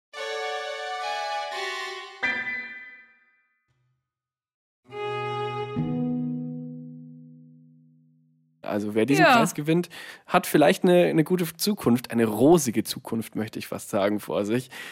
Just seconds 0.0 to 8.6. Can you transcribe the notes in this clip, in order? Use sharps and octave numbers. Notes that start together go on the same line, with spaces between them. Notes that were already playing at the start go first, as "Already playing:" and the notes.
A4 C#5 D5 F#5
E5 G#5
F#4 G4 C6 A6 A#6
G6 A6 B6 D7
B2 G#4
D#3 B3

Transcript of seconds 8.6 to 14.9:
Also wer diesen ja. Preis gewinnt, hat vielleicht eine, eine gute Zukunft, eine rosige Zukunft, möchte ich fast sagen, vor sich.